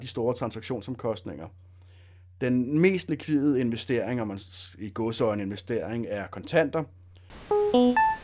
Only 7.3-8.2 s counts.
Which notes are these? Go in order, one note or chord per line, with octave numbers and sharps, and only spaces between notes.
G#4
B3
A5